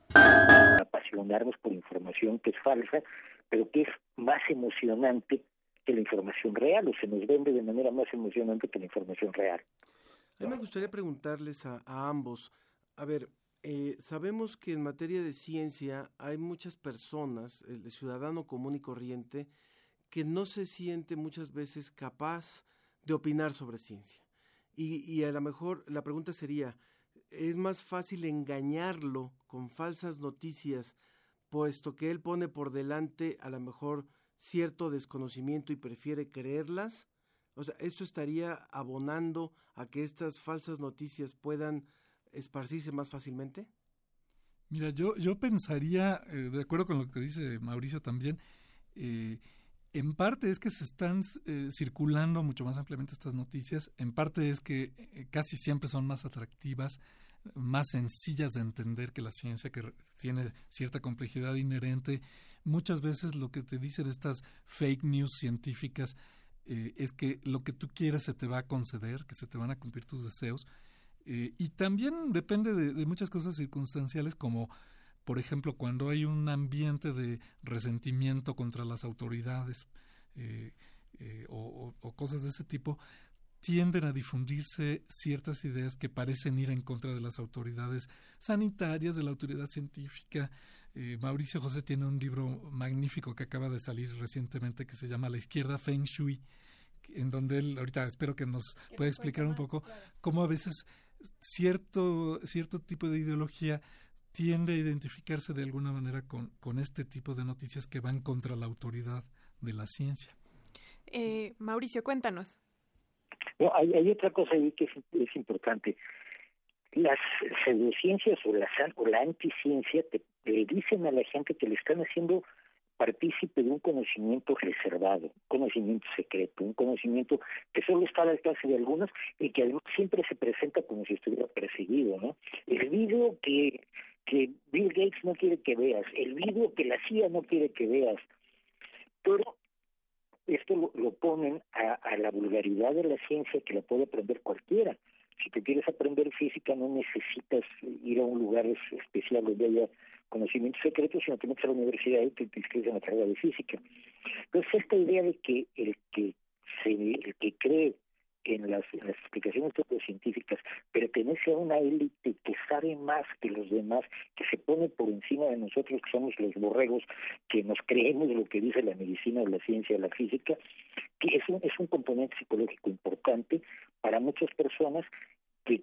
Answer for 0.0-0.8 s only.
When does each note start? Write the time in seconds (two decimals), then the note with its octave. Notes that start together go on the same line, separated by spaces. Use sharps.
0.16 G6
0.25 G#6
0.49 G#6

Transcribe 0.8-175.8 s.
apasionarnos por información que es falsa, pero que es más emocionante que la información real, o se nos vende de manera más emocionante que la información real. A mí me gustaría preguntarles a, ambos, a ver, eh, sabemos que en materia de ciencia hay muchas personas, el ciudadano común y corriente, que no se siente muchas veces capaz de opinar sobre ciencia. Y, y a lo mejor la pregunta sería, ¿es más fácil engañarlo con falsas noticias, puesto que él pone por delante a lo mejor cierto desconocimiento y prefiere creerlas? O sea, ¿esto estaría abonando a que estas falsas noticias puedan esparcirse más fácilmente? Mira, yo, yo pensaría, eh, de acuerdo con lo que dice Mauricio también, eh, en parte es que se están eh, circulando mucho más ampliamente estas noticias, en parte es que eh, casi siempre son más atractivas, más sencillas de entender que la ciencia, que tiene cierta complejidad inherente. Muchas veces lo que te dicen estas fake news científicas eh, es que lo que tú quieres se te va a conceder, que se te van a cumplir tus deseos. y también depende de muchas cosas circunstanciales como por ejemplo, cuando hay un ambiente de resentimiento contra las autoridades eh, eh, o, cosas de ese tipo, tienden a difundirse ciertas ideas que parecen ir en contra de las autoridades sanitarias, de la autoridad científica. Eh, Mauricio José tiene un libro magnífico que acaba de salir recientemente que se llama La izquierda Feng Shui, en donde él, ahorita espero que nos pueda explicar un poco cómo a veces cierto, cierto tipo de ideología tiende a identificarse de alguna manera con, con este tipo de noticias que van contra la autoridad de la ciencia. Eh, Mauricio, cuéntanos. No, hay, hay otra cosa ahí que es, importante. Las pseudociencias o la, o la anticiencia te, le dicen a la gente que le están haciendo partícipe de un conocimiento reservado, un conocimiento secreto, un conocimiento que solo está al alcance de algunos y que además siempre se presenta como si estuviera perseguido, ¿no? El video que, que Bill Gates no quiere que veas, el video que la CIA no quiere que veas, pero esto lo, ponen a, la vulgaridad de la ciencia que la puede aprender cualquiera. Si tú quieres aprender física no necesitas ir a un lugar especial donde haya conocimientos secretos, sino que metes a la universidad y te, te inscribes en la carrera de física. Entonces esta idea de que el que se, el que cree en las, en las explicaciones científicas pertenece a una élite que sabe más que los demás, que se pone por encima de nosotros, que somos los borregos, que nos creemos lo que dice la medicina, la ciencia, la física, que es un, es un componente psicológico importante para muchas personas que